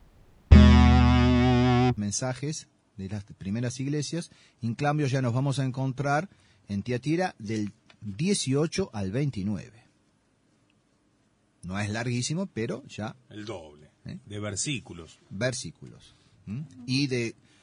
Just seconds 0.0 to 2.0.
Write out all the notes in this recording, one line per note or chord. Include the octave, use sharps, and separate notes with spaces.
D#2 B2 G#3